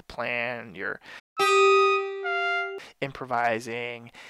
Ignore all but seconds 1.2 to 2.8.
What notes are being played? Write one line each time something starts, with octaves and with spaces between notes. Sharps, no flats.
G4 D#6
F5